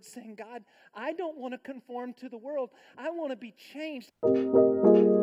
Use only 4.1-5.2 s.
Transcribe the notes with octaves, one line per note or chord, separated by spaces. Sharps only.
C4 G4 A#4 D#5
C4 G4 A#4 D#5
G3 A#3 F4 G#4 D#5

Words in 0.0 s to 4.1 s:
saying, God, I don't want to conform to the world. I want to be changed.